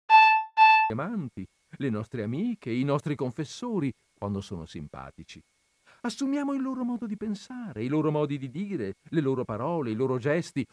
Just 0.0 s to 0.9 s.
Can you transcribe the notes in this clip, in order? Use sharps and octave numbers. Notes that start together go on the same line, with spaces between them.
A5
A5